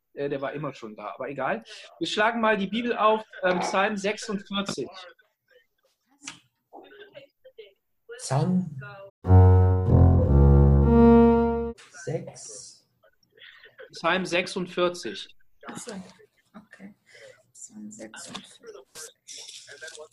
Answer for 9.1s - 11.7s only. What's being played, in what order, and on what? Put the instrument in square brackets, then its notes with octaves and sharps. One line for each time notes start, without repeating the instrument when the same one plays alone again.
[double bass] F#2
F1
C#2
A#3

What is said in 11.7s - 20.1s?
6. Psalm 46. Achso, okay. Psalm 46.